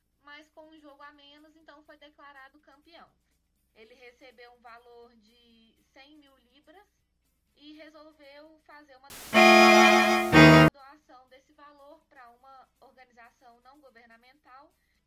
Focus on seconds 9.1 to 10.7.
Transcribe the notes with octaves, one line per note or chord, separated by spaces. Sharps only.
A3 F4 D#5 F#5 G#5
D#2 D#3 E3 D#4 G#4 F6